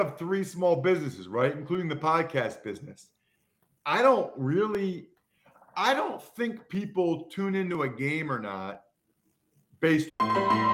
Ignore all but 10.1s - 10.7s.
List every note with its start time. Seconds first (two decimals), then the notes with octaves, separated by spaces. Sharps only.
10.20 A2 C6
10.30 C6
10.35 G3 B5
10.50 A2 C6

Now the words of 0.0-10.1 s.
have three small businesses, right? Including the podcast business. I don't really, I don't think people tune into a game or not based